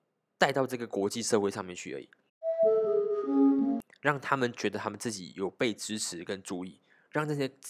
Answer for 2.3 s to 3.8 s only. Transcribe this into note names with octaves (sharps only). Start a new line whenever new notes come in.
E5
A4
G#4
G#4
C#4
A#3